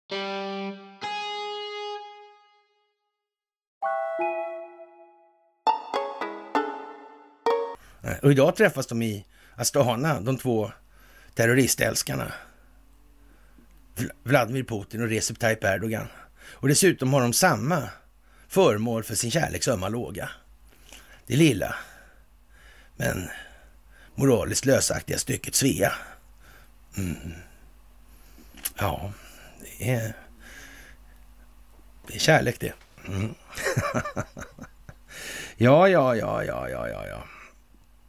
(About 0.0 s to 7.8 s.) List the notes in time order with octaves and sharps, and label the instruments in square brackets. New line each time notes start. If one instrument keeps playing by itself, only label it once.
[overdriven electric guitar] G3
G#4
[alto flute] E5 [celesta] G5 C#6 F#6
[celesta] F4 G#5 D#7
[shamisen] A5 A#5
G#4 C#5
G#3 E4
D4 G#4 A4
A#4 C#5